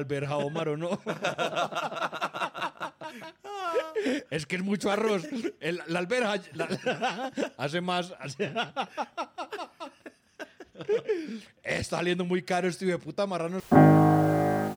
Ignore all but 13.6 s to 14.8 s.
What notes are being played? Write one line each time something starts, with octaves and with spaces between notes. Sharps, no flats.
G#1 G#2 D#3